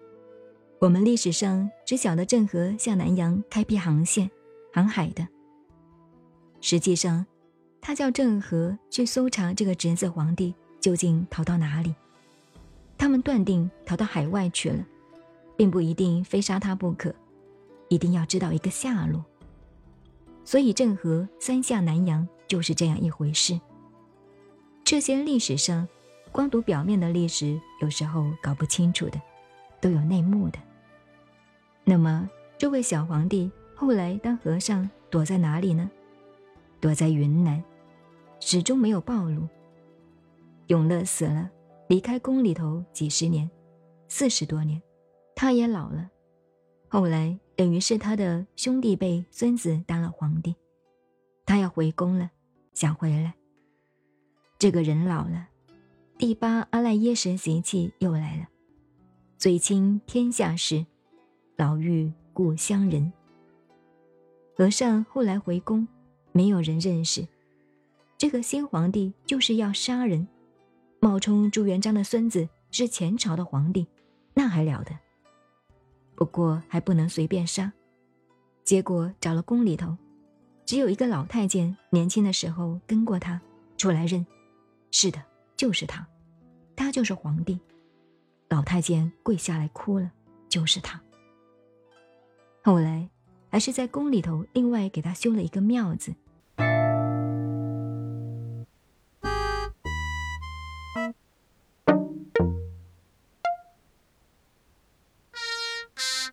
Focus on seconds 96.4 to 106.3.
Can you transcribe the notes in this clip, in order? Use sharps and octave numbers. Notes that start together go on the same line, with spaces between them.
A#2 D4 E5 A6 C#7
G#1 G4 G#4 G6
D#2 B5
C6
A#3 E5 B5
D#3 F#3 D4 D#4
F2 A#4
F5
A#4
C4